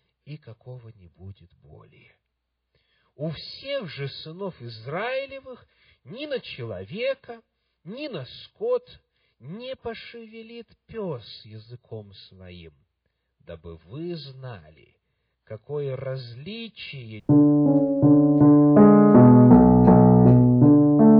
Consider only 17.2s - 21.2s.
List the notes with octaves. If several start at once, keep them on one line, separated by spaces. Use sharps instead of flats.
D3
C#4
D3
D3
G#3
B2
B1
B1
B2
D3
A3